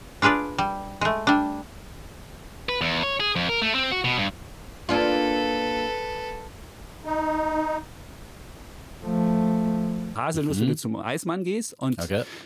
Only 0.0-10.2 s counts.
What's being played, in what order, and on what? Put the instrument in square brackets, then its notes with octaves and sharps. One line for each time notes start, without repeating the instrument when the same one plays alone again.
[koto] D4 F4 G#4 B4 D5
G3
G#3 A3
G3 D4
[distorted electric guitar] B4
E2
C#5
G#4
F2
A#4
A3
C4
F#4
B2
G2
[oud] A#3 D4 F4 [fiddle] A4 B4
[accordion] D#4
[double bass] F3 A3